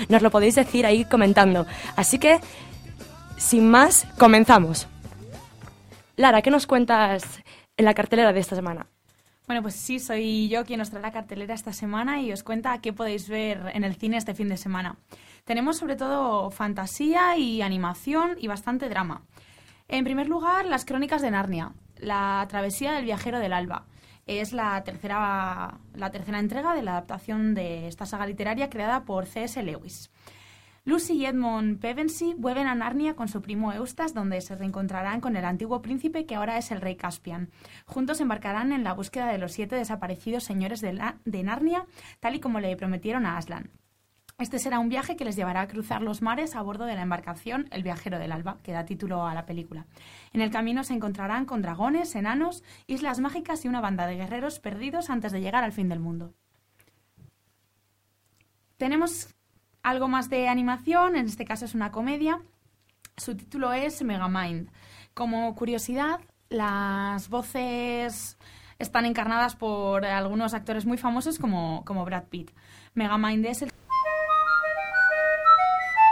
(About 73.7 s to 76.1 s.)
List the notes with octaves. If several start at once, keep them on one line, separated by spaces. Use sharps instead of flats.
C6
D#5
D#6
F6
D#5
G5
F#6
D#5
E6
F#5
B6
A5